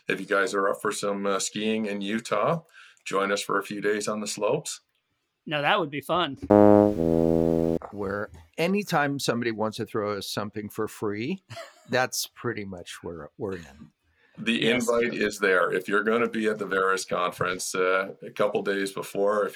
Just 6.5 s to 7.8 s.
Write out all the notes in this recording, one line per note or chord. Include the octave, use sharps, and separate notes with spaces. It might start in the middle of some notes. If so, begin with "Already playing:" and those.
Already playing: G#2
E2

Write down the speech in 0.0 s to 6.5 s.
If you guys are up for some uh, skiing in Utah, join us for a few days on the slopes. No, that would be fun.